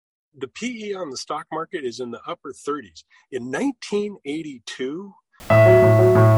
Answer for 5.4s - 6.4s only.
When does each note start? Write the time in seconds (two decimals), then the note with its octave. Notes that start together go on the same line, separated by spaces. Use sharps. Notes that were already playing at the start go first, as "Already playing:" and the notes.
5.50 A2 E5
5.66 F#3
5.82 A2
5.99 F#3
6.15 A2